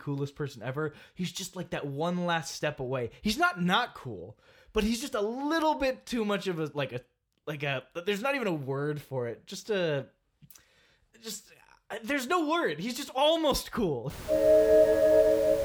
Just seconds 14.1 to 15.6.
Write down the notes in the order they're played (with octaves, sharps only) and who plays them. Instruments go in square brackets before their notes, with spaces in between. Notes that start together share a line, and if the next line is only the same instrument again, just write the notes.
[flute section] D#4 A4 C#5 D#5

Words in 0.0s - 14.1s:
coolest person ever. He's just like that one last step away. He's not not cool, but he's just a little bit too much of a like a like a there's not even a word for it. Just a just there's no word. He's just almost cool.